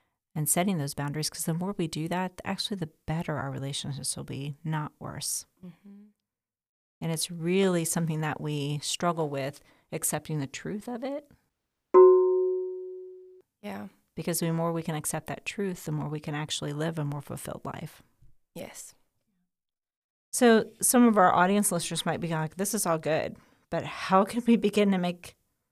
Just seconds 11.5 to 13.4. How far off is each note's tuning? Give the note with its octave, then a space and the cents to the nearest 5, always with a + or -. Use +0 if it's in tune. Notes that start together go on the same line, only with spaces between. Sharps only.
F#4 +0 C5 +0 A#5 +0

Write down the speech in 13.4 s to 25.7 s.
Yeah. Because the more we can accept that truth, the more we can actually live a more fulfilled life. Yes. So some of our audience listeners might be like, "This is all good, but how can we begin to make